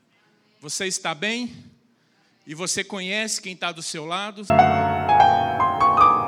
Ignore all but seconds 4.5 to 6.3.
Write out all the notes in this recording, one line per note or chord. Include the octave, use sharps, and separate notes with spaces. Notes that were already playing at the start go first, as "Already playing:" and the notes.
Already playing: F#2 D3 F#3 A3 E5 F5
F#5
G#5
G5
C6
C#6
D#6
D6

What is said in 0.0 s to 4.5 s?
Você está bem? E você conhece quem está do seu lado?